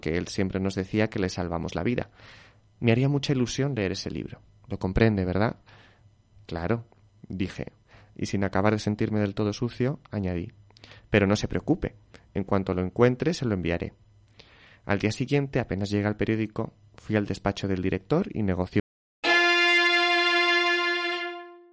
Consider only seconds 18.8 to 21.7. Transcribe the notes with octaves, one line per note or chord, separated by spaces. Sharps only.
F4 F5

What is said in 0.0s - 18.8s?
que él siempre nos decía que le salvamos la vida. Me haría mucha ilusión leer ese libro. Lo comprende, ¿verdad? Claro, dije, y sin acabar de sentirme del todo sucio, añadí. Pero no se preocupe, en cuanto lo encuentre se lo enviaré. Al día siguiente, apenas llega al periódico, fui al despacho del director y negocié